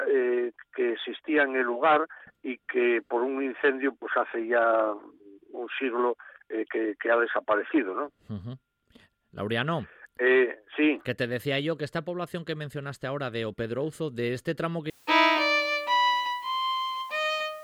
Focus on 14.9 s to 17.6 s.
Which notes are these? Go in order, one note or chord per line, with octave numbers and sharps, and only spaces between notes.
D#4 E4
D5
B5
C6
D#5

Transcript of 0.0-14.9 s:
eh, que existía en el lugar y que por un incendio pues hace ya un siglo eh, que, ha desaparecido, ¿no? Laureano. Eh, sí. Que te decía yo que esta población que mencionaste ahora de Opedrouzo, de este tramo que